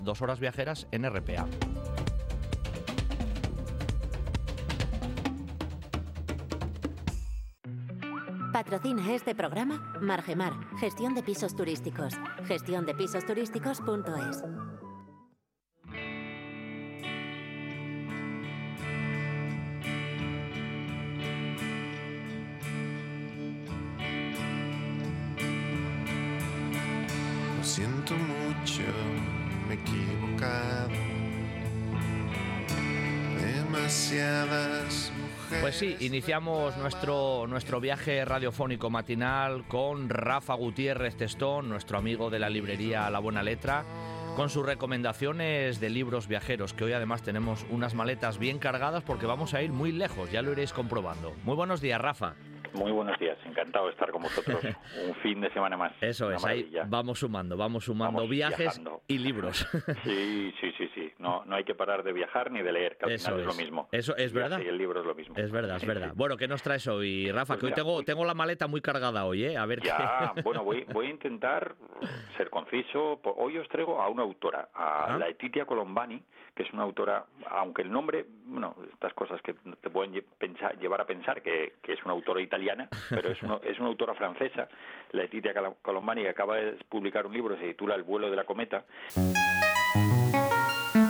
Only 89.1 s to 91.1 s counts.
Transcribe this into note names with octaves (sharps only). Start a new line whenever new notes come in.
F#2
G#5
D#5
B5
G#2
B2
C#4
A#4
F6
A3